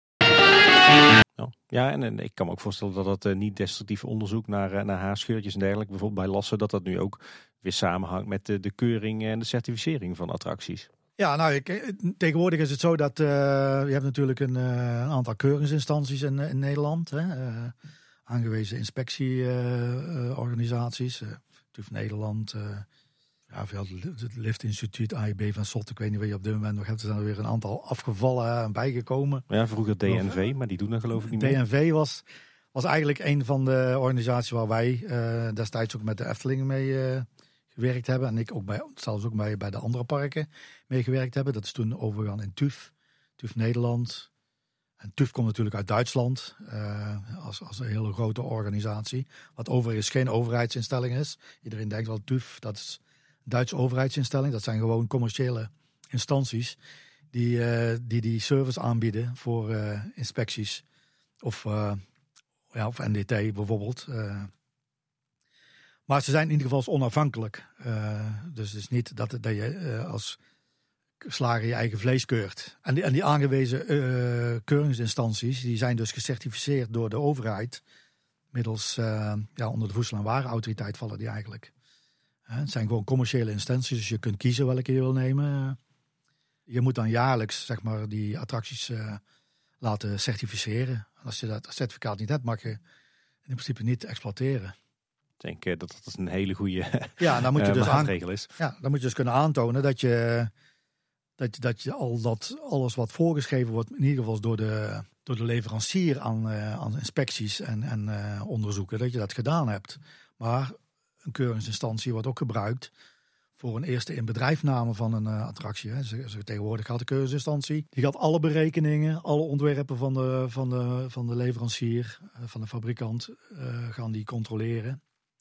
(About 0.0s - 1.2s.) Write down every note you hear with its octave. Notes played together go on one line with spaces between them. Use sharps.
A#4
G4
G#4
F#4
D3
A2